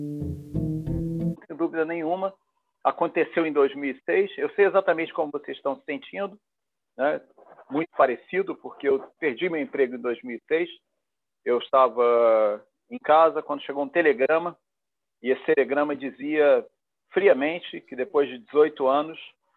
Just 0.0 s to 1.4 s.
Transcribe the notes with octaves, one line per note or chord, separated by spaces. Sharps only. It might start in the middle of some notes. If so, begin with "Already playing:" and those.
Already playing: D3
E2 C#3 F3
C2 A#2 D#3 F3 A3
E1 D2 C3 E3
F3 A3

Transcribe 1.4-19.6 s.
tem dúvida nenhuma. Aconteceu em 2006. Eu sei exatamente como vocês estão se sentindo, né? muito parecido, porque eu perdi meu emprego em 2006. Eu estava em casa quando chegou um telegrama e esse telegrama dizia friamente que depois de 18 anos